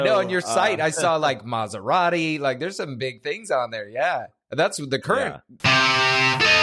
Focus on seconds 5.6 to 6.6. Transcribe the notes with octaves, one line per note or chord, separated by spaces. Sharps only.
C3
A4 D#5